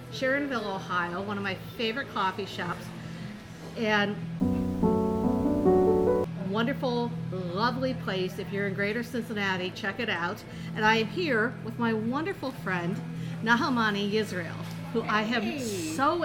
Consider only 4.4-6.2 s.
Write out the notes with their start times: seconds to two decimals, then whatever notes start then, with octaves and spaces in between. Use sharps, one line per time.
4.41 F#2 B3
4.83 F#3 A3
5.24 F#2 B3
5.44 D4
5.65 F#3 F#4
5.87 A4
6.07 B4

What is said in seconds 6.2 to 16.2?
wonderful lovely place. If you're in greater cincinnati check it out. And i am here with my wonderful friend nahamani yisrael who i am so